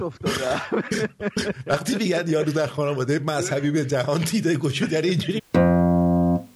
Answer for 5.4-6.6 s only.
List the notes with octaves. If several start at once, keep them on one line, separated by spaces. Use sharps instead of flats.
F2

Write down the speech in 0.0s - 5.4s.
افتاده وقتی میگن یارو در خانواده مذهبی به جهان دیده گشود یعنی اینجوری